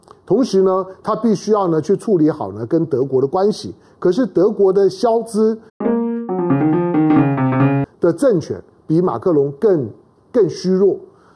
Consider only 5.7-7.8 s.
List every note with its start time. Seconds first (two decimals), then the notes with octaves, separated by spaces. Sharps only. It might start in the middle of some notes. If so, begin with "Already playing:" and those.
5.80 G#3
5.85 A#3
6.29 F#3
6.38 F3
6.50 C#3
6.61 D#3
6.73 F3
6.94 D#3
7.10 D#3
7.16 C#3
7.37 C3
7.52 C3
7.60 C#3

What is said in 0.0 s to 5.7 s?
同时呢，他必须要呢去处理好呢跟德国的关系。可是德国的肖兹